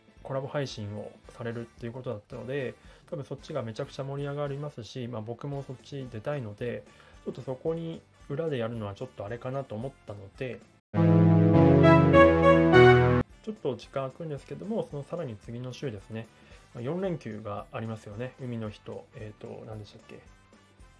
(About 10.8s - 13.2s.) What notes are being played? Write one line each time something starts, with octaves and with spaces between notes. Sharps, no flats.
G#2 E3
F#2 C#3 E3
E4 E5
E2 E3 C#5
C#5
E2 B2 F#4 F#5